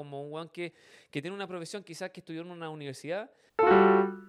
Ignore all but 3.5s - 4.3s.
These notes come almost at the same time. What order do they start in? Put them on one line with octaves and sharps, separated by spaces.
A4 F4 F#4 G3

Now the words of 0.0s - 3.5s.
como un weón que, que tiene una profesión quizás que estudió en una universidad,